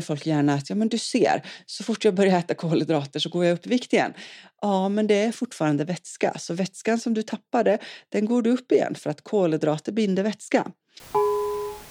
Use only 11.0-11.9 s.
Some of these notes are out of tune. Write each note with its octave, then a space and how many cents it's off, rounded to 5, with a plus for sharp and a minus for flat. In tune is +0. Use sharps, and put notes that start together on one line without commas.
G#4 +0 G#5 +35 B5 +25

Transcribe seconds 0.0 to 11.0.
ju folk gärna att ja men du ser, så fort jag börjar äta kolhydrater så går jag upp i vikt igen. Ja men det är fortfarande vätska, så vätskan som du tappade den går du upp igen för att kolhydrater binder vätska.